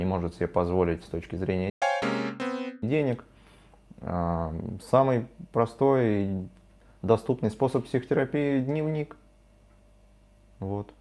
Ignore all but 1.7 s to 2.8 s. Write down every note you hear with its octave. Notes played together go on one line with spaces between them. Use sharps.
C5 C#5 F5 G5 G#5
C3 G#3 A#3 C#4
B3 C4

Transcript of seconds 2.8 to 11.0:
денег, самый простой доступный способ психотерапии– дневник. Вот.